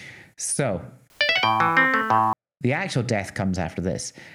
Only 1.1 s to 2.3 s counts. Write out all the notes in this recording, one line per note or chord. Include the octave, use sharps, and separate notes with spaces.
D5
E5
F#5
A2 G5
E3
C4
A3
A2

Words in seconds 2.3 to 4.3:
the actual death comes after this.